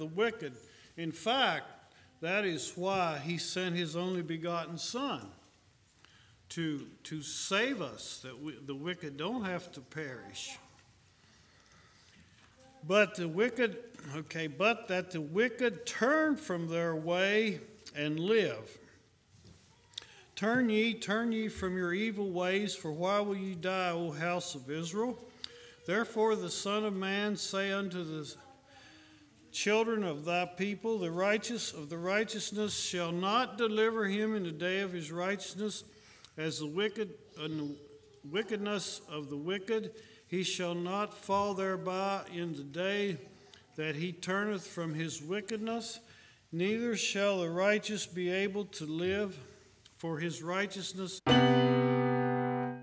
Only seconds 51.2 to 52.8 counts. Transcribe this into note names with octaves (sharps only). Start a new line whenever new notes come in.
C3 B3 F#7